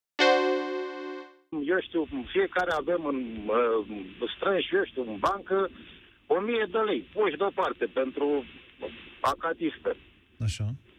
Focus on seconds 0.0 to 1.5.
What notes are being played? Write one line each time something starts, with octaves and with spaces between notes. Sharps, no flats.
D4 F#4 C5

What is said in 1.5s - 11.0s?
eu știu, fiecare avem în uh, strânși, eu știu, în bancă, o mie de lei, puși deoparte pentru acatiste. Așa.